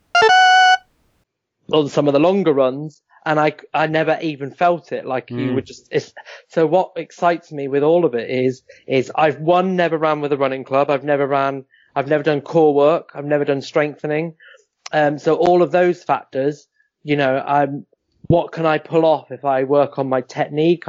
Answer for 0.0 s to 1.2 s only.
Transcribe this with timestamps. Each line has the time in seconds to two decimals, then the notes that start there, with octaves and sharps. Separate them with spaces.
0.15 F5
0.22 A4
0.29 F#5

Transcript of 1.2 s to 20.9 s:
on some of the longer runs. And I, I never even felt it like you would just, it's, so what excites me with all of it is, is I've one, never ran with a running club. I've never ran, I've never done core work. I've never done strengthening. Um, so all of those factors, you know, I'm, what can I pull off if I work on my technique?